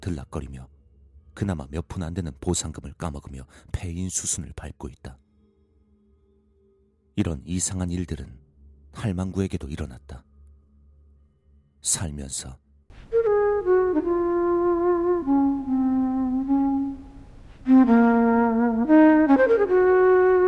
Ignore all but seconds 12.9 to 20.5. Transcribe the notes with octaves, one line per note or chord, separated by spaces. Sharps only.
A#4
A#4
G#4
F#4
D#4
F4
C#4
C4
C#4
C4
A#3
D#4
C#4
C5
A#4
G#4
F#4